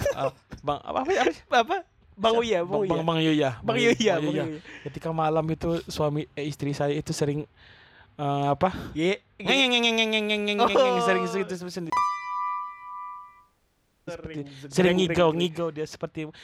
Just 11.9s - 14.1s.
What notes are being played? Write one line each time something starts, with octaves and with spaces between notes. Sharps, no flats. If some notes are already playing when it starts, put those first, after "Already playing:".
B5 D6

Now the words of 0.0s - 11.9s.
Eh, bang apa apa? apa? Apa? Bang Uya, Bang Uya. Bang, Bang Yuya. Bang Yuya, Bang Yuya. Ketika malam itu suami eh, istri saya itu sering eh, apa? Ye. Ngeng ngeng ngeng ngeng ngeng ngeng ngeng Oh, ngeng sering itu seperti sering.